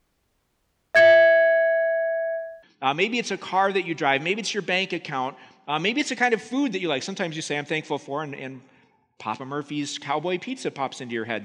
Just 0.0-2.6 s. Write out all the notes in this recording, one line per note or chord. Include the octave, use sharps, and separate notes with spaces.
E5 G#6 C#7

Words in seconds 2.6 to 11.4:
Uh, maybe it's a car that you drive. Maybe it's your bank account. Uh, maybe it's a kind of food that you like. Sometimes you say, I'm thankful for, and, and Papa Murphy's cowboy pizza pops into your head.